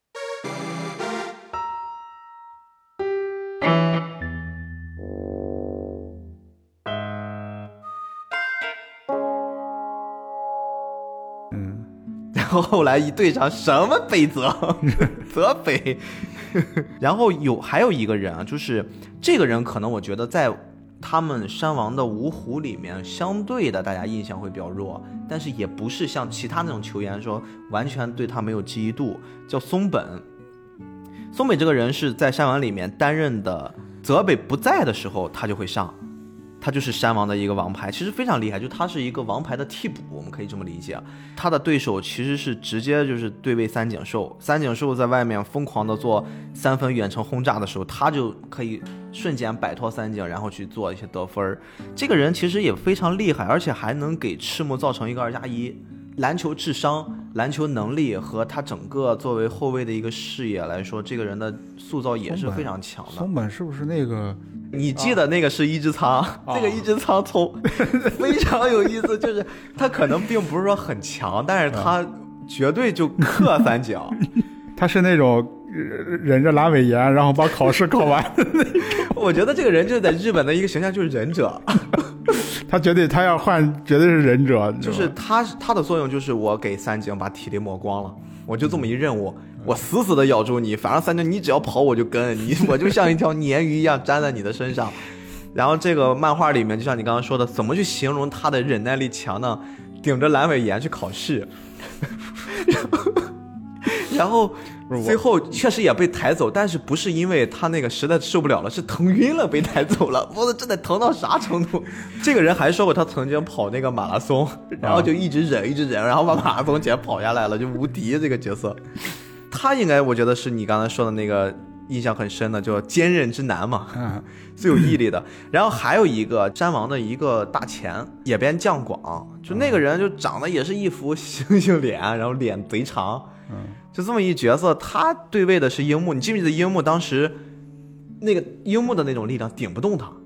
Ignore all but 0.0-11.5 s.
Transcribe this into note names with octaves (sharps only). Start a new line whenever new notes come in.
A#4 C#5
C#3 E3 G3 D6 C7
A3 F4 G4 A#4 F5
A#5 E6
G4
E3 C#5 G#5 B6
E2 A6
G1
G#2 E5 G7
D#6
F5 C6 G6
E4 F4 A#4
G#3 C#4